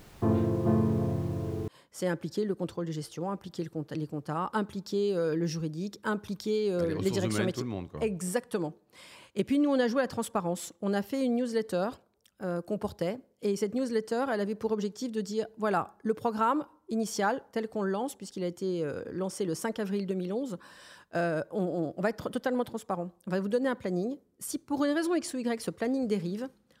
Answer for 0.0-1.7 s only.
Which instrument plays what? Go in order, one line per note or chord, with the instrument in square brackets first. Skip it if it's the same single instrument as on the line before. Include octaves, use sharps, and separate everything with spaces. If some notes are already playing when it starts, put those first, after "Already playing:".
[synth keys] F#2 C#3 F3 A3 F4 [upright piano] A2
[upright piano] A2
[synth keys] F#2 C#3 F3 A3 F4 [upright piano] A2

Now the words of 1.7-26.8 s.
C'est impliquer le contrôle de gestion, impliquer le les comptas, impliquer euh, le juridique, impliquer les, directions métiers. Tout le monde, quoi. Exactement. Et puis nous, on a joué à la transparence. On a fait une newsletter euh, qu'on portait. Et cette newsletter, elle avait pour objectif de dire, voilà, le programme initial, tel qu'on le lance, puisqu'il a été euh, lancé le 5 avril 2011, euh, on, on, va être totalement transparent. On va vous donner un planning. Si pour une raison X ou Y, ce planning dérive,